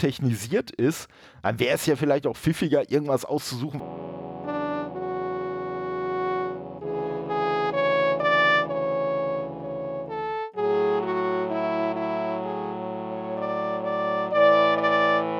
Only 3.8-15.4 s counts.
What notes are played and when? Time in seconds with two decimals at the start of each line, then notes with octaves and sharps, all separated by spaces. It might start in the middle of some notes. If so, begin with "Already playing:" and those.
Already playing: E2 C#3 F#3
4.45 D4
4.93 F#4
6.80 D2 C#3 E3 G#4
7.27 G#4
7.74 C#5
8.21 D5
8.67 C#5
9.61 C#5
10.08 A4
10.56 A2 F#3 G#4
11.03 F#4
11.49 E4
11.96 E4
12.44 G#4
13.07 C#5
13.37 D5
13.84 D5
14.31 A2 E3 D5
14.78 D5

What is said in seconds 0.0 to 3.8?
technisiert ist, dann wäre es ja vielleicht auch pfiffiger, irgendwas auszusuchen,